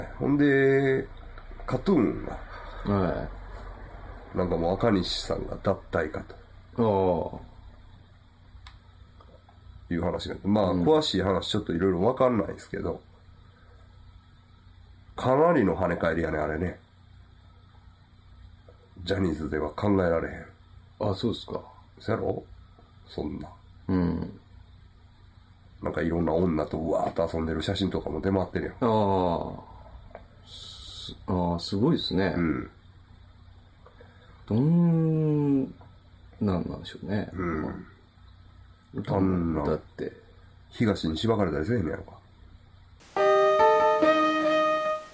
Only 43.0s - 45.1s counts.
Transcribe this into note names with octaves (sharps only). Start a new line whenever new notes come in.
G4 D#5
A4
A4
D#4 D#5
D#5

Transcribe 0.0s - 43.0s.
はい。ほんで、カトゥーンが、はなんかもう赤西さんが脱退かとい。あいう話が、まあ、詳しい話ちょっといろいろわかんないですけど、かなりの跳ね返りやね、あれね。ジャニーズでは考えられへん。あ。あ、そうですか。そやろ？そんな。うん。なんかいろんな女とうわーっと遊んでる写真とかも出回ってるやん。ああ。すああ、すごいですね。うん。どんなんなんでしょうね。うん。歌あんなだって、東にしばかれたりせえへんのやろか。